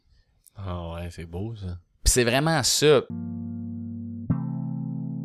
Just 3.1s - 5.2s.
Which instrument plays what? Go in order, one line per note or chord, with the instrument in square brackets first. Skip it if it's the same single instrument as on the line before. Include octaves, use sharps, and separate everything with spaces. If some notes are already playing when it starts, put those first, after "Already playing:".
Already playing: [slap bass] G2 F3 A#3
C3 E3 A3 C4